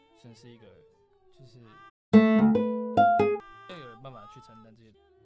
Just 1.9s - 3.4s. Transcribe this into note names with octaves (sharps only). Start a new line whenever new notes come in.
A3
D2
B4
F5
G#4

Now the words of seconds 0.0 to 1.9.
损失一个，就是